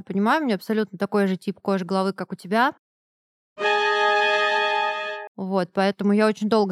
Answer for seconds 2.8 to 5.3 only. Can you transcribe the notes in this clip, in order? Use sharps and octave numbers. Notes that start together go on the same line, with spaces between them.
G#4 D#5 G#5 A5